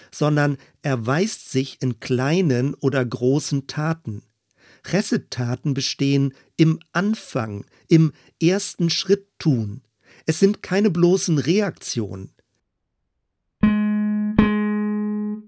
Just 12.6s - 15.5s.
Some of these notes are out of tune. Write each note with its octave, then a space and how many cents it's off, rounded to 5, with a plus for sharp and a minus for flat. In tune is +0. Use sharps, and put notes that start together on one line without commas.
G#3 +20
G#3 +15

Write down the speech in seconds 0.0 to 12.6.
sondern erweist sich in kleinen oder großen Taten. Chesed-Taten bestehen im Anfang, im ersten Schritt tun. Es sind keine bloßen Reaktionen.